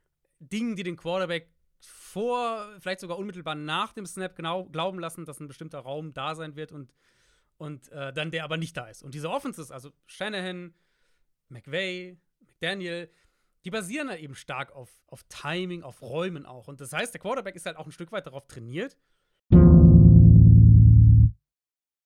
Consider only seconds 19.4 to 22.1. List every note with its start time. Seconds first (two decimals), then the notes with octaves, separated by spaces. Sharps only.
19.52 D1 A1 E2 F3